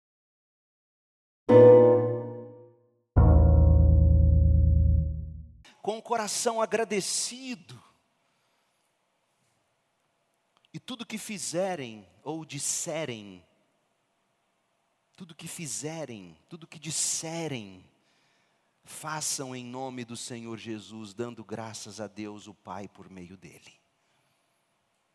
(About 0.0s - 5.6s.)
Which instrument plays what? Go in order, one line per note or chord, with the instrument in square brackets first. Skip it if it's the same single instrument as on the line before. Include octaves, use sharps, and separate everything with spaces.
[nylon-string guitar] A#2 B3 D4 D#4
[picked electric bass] A1 D#2